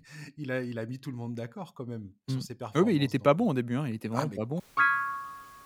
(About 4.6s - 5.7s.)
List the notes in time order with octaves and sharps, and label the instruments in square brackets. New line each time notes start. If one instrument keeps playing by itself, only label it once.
[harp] C#6 D#6 F6 G#6 B6 D#7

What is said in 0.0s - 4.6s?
il, a, il a mis tout le monde d'accord quand même sur mmh. ses performances. Oui, il n'était pas bon au début, hein. il était vraiment ah, pas bon.